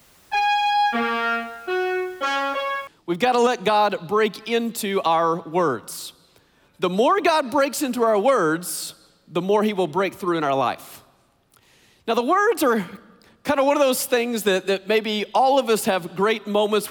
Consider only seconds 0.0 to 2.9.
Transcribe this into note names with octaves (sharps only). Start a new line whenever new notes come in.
G#5
A#3
F#4
C#4
C#5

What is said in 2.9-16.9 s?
we've got to let God break into our words. The more God breaks into our words, the more He will break through in our life. Now, the words are kind of one of those things that, that maybe all of us have great moments